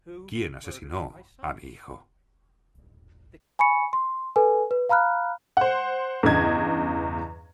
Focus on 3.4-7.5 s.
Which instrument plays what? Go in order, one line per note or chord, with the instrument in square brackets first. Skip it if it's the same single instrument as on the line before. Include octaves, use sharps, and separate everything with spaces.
[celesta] G#5 B5 C#6 C#7
C6
A4 B4 G#5
B4
F5 A#5 B5 F6 F#6
[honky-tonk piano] C5 F#5
E2 G2 C#3 D#5 G#6